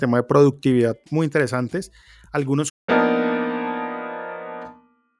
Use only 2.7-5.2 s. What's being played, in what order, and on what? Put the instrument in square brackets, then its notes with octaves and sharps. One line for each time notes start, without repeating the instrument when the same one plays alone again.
[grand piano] F3 A#3 B3 D4 D#4 A#4